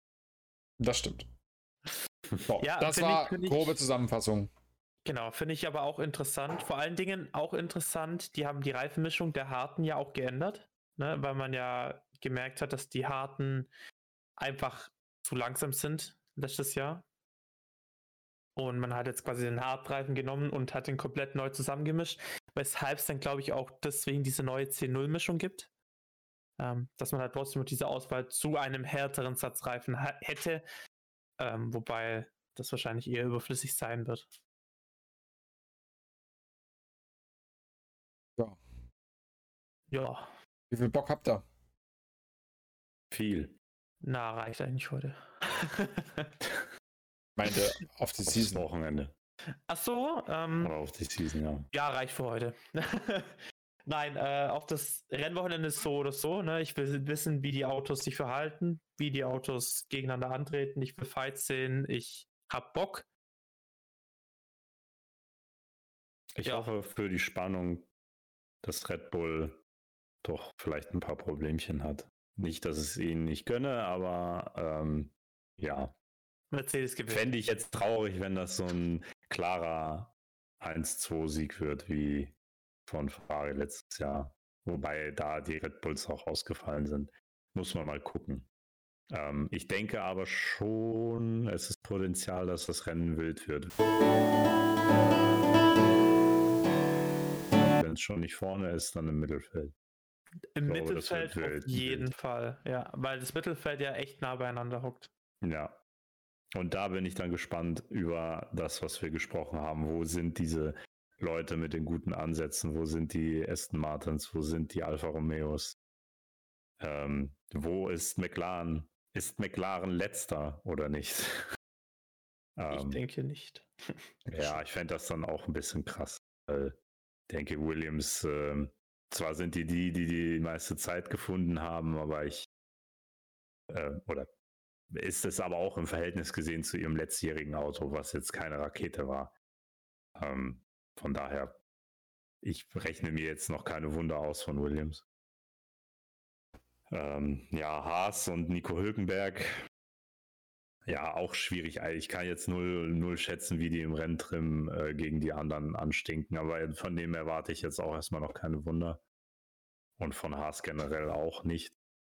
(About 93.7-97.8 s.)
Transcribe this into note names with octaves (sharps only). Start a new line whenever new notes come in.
E4 A4
A2 F#3 A3 D4 F#4
D4
E4
E4
A2 F#3 B3 D4
E4
D4
E4
B2 F#3 A3 E4
D3 F#3 B3
D3 F#3 A3 D4 F#4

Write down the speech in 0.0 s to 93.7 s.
Das stimmt. So, ja, das war ich, grobe Zusammenfassung. Genau, finde ich aber auch interessant. Vor allen Dingen auch interessant, die haben die Reifenmischung der Harten ja auch geändert, ne? weil man ja gemerkt hat, dass die Harten einfach zu langsam sind letztes Jahr. Und man hat jetzt quasi den Hartreifen genommen und hat den komplett neu zusammengemischt, weshalb es dann, glaube ich, auch deswegen diese neue C0-Mischung gibt. Ähm, dass man halt trotzdem diese Auswahl zu einem härteren Satz Reifen hätte, ähm, wobei das wahrscheinlich eher überflüssig sein wird. Ja. Ja. Wie viel Bock habt ihr? Viel. Na, reicht eigentlich heute. meinte auf die Season. Wochenende. Ach so. Ähm, Oder auf die Season, ja. Ja, reicht für heute. Nein, äh, auch das Rennwochenende ist so oder so. Ne? Ich will wissen, wie die Autos sich verhalten, wie die Autos gegeneinander antreten. Ich will Fights sehen. Ich hab Bock. Ich ja. hoffe für die Spannung, dass Red Bull doch vielleicht ein paar Problemchen hat. Nicht, dass es ihnen nicht gönne, aber ähm, ja, Mercedes gewinnt. Fände ich jetzt traurig, wenn das so ein klarer 1-2-Sieg wird wie von Ferrari letztes Jahr. Wobei da die Red Bulls auch ausgefallen sind. Muss man mal gucken. Ähm, ich denke aber schon, es ist Potenzial, dass das Rennen wild wird.